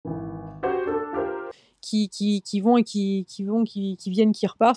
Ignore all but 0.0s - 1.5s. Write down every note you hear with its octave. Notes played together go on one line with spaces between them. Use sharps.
G#1 E3
F#4 G4 C5 F#5
D4 A4
F4 G4 A#4 C5